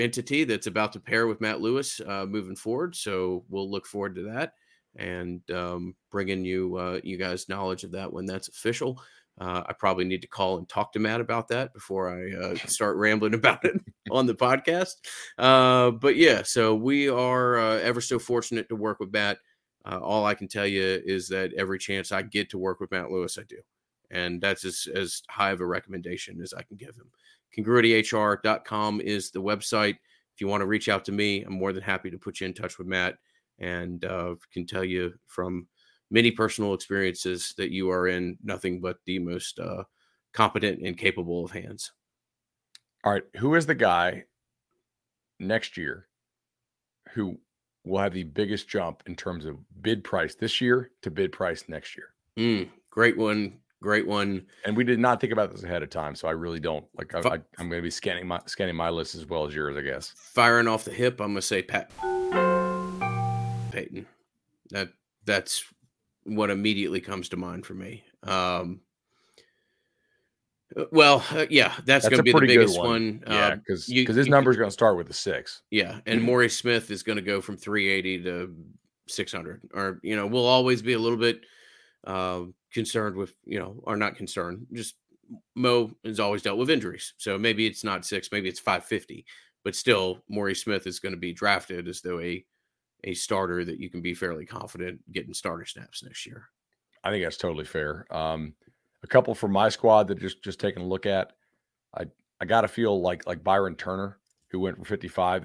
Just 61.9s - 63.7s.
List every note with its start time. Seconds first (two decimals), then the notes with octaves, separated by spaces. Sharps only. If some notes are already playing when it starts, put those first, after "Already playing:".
61.98 F#4 G5 A5
62.32 F#3 F4 A4 C5
63.01 A#2 G5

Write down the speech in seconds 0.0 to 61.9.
entity that's about to pair with Matt Lewis uh, moving forward. So we'll look forward to that and um, bringing you uh, you guys knowledge of that when that's official. Uh, I probably need to call and talk to Matt about that before I uh, start rambling about it on the podcast. Uh, but yeah, so we are uh, ever so fortunate to work with Matt. Uh, all I can tell you is that every chance I get to work with Matt Lewis, I do. And that's as, as high of a recommendation as I can give him. Congruityhr.com is the website. If you want to reach out to me, I'm more than happy to put you in touch with Matt and uh, can tell you from many personal experiences that you are in nothing but the most uh, competent and capable of hands. All right, who is the guy next year who will have the biggest jump in terms of bid price this year to bid price next year? Mm, great one. Great one. And we did not think about this ahead of time, so I really don't like. I, I'm going to be scanning my scanning my list as well as yours, I guess. Firing off the hip, I'm going to say Pat